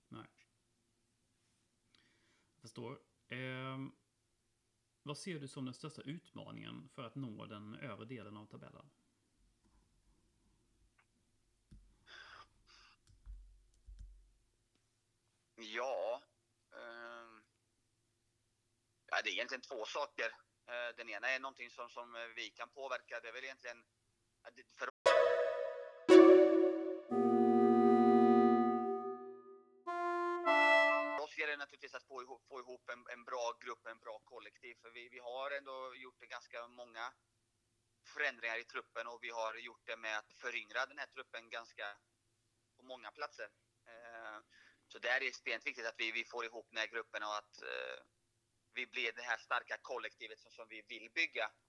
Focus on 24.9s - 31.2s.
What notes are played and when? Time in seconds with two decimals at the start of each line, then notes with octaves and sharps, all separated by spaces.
25.06 B4 C#5 D#5 E5 G#6 A6
26.09 E4 F#4 C#5 D5
27.11 A#2 B3 G4
29.87 F4
30.47 D4 E5 C6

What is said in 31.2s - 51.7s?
oss gäller det naturligtvis att få ihop, få ihop en, en bra grupp, en bra kollektiv. För vi, vi har ändå gjort det ganska många förändringar i truppen och vi har gjort det med att föryngra den här truppen ganska på många platser. Eh, Så där är det extremt viktigt att vi, vi får ihop den här gruppen och att eh, vi blir det här starka kollektivet som, som vi vill bygga.